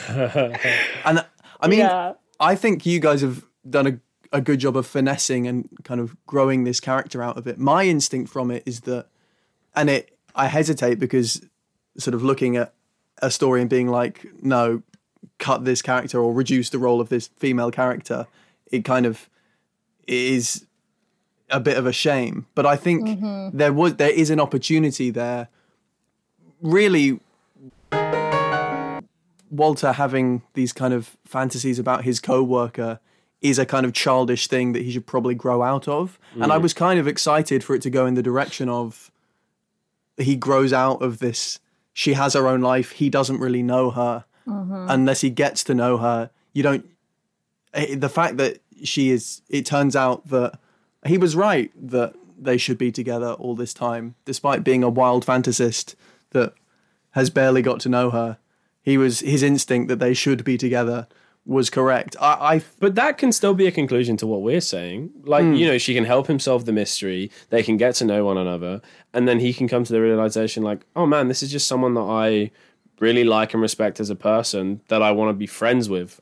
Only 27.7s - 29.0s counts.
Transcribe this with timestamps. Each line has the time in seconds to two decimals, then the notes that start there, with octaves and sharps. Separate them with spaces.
27.92 D#3 G#4
28.12 G#3 A#4
28.32 D#3 C#5
28.52 D#3 F#5
28.72 C#4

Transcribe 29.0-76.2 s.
Walter having these kind of fantasies about his co-worker is a kind of childish thing that he should probably grow out of. And I was kind of excited for it to go in the direction of he grows out of this. She has her own life. He doesn't really know her unless he gets to know her. You don't. eh, The fact that she is. It turns out that he was right that they should be together all this time, despite being a wild fantasist that has barely got to know her. He was his instinct that they should be together was correct. I, I But that can still be a conclusion to what we're saying. Like, hmm. you know, she can help him solve the mystery. They can get to know one another. And then he can come to the realization, like, oh man, this is just someone that I really like and respect as a person that I want to be friends with.